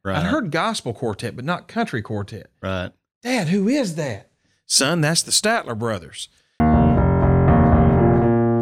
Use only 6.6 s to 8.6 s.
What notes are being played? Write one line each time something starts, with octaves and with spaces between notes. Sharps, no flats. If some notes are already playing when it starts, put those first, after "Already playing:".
Already playing: D#2
F1
F1
F1
D#2
F1
A#2
A#2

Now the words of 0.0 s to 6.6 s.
Right. I heard gospel quartet, but not country quartet. Right. Dad, who is that? Son, that's the Statler brothers.